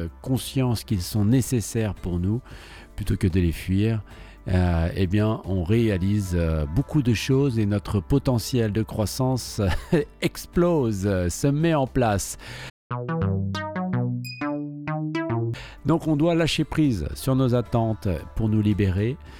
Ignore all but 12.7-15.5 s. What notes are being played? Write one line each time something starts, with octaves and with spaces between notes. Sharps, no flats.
B2
E3
G2
D#4
F#3
B2
D#7
D3
D#3
E4
A#2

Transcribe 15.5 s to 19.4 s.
Donc, on doit lâcher prise sur nos attentes pour nous libérer.